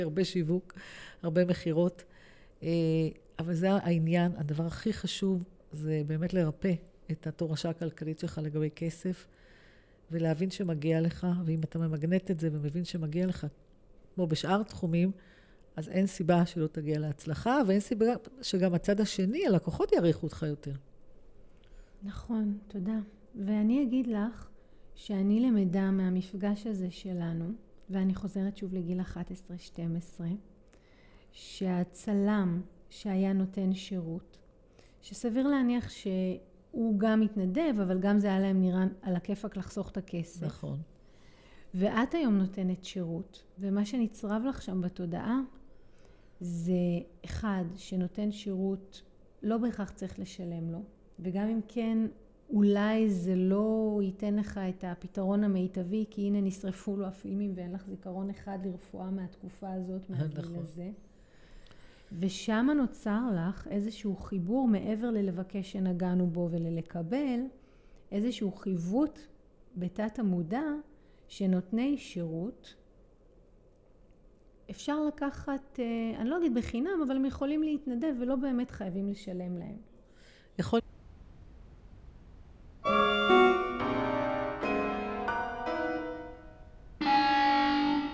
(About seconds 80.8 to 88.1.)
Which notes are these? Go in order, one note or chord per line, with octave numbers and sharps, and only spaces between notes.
G#3 C#5 D#5 F5 D6
B3 F4 F#4
A#1 C3 D4 D#4 G4
F#2 G#3 A#3 B3 D#7
A#5 D6 F#6
D#4 E4 B4
D4 G#5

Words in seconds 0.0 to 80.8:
הרבה שיווק, הרבה מכירות, אה, אבל זה העניין, הדבר הכי חשוב זה באמת לרפא את התורשה הכלכלית שלך לגבי כסף, ולהבין שמגיע לך, ואם אתה ממגנט את זה ומבין שמגיע לך, כמו בשאר תחומים, אז אין סיבה שלא תגיע להצלחה, ואין סיבה שגם הצד השני, הלקוחות יעריכו אותך יותר. נכון, תודה. ואני אגיד לך שאני למדה מהמפגש הזה שלנו, ואני חוזרת שוב לגיל 11-12, שהצלם שהיה נותן שירות, שסביר להניח שהוא גם מתנדב, אבל גם זה היה להם נראה על הכיפאק לחסוך את הכסף. נכון. ואת היום נותנת שירות, ומה שנצרב לך שם בתודעה זה אחד שנותן שירות, לא בהכרח צריך לשלם לו, וגם אם כן, אולי זה לא ייתן לך את הפתרון המיטבי, כי הנה נשרפו לו הפילמים ואין לך זיכרון אחד לרפואה מהתקופה הזאת, מהגיל נכון. הזה. ושם נוצר לך איזשהו חיבור מעבר ללבקש שנגענו בו וללקבל, איזשהו חיווט בתת המודע שנותני שירות אפשר לקחת, אה, אני לא אגיד בחינם, אבל הם יכולים להתנדב ולא באמת חייבים לשלם להם. יכול